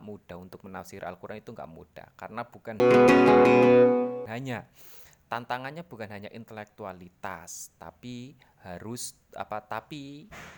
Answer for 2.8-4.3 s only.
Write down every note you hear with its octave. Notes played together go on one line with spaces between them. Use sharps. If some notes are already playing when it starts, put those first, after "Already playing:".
Already playing: B2 C#4
G#3 B3
B2 C#4
G#3 B3
B2
B3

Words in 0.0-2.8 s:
nggak mudah untuk menafsir Al-Quran itu nggak mudah karena bukan